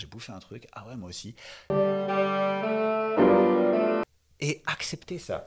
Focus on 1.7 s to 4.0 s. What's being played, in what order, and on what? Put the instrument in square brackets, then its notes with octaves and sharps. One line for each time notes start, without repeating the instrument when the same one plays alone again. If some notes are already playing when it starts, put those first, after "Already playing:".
Already playing: [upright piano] D3 [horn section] G3
[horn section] G3
A3
[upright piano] F#3 B3 D4 F4 A#4 [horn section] G3
[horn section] A3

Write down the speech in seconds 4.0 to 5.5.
Et accepter ça.